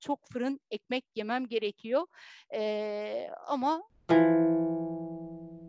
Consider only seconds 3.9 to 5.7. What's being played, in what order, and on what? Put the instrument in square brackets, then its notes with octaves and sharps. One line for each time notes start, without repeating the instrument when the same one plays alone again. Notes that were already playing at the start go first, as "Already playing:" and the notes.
[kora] E3 F3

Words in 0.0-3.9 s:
çok fırın ekmek yemem gerekiyor. E, ama